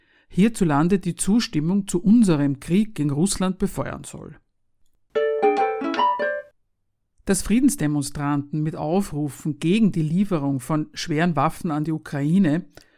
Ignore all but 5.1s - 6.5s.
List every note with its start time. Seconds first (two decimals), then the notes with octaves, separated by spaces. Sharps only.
5.15 A4 D5
5.42 D4 G#4 G5
5.57 A4 B4 C5 G5
5.81 C#4 E4
5.97 D5 A#5 B5
6.19 C5 D5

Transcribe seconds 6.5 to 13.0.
Dass Friedensdemonstranten mit Aufrufen gegen die Lieferung von schweren Waffen an die Ukraine